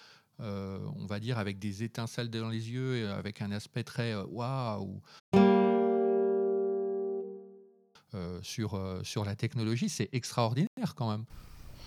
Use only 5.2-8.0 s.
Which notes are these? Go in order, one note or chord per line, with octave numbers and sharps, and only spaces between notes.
G3 A#3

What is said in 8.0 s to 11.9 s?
euh, sur, sur la technologie, c'est extraordinaire quand même.